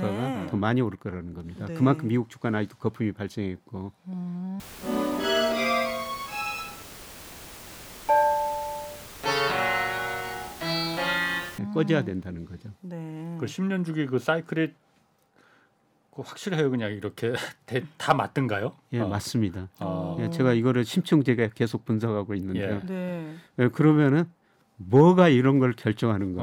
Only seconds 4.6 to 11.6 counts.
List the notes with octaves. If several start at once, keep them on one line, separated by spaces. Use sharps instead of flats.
F#3 A3 B3 D4
A#3 D#4 G4 E5 F#6 G#6
C5 E5 F5 D6 D#6
C#6
G#5 E6
D5 A5
C#3 A4 C#5
A#2 F#3
E3 E4
F3 C#4